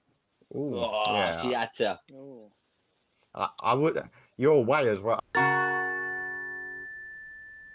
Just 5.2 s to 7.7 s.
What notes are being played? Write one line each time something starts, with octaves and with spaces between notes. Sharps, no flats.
C#3 F#4 A#4 A6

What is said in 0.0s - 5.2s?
Ooh, Oh, yeah, she had to. Oh. I, I would. You're away as well.